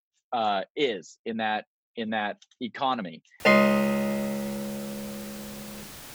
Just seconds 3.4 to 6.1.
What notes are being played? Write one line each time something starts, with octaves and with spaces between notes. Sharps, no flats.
C#2 D#4 C6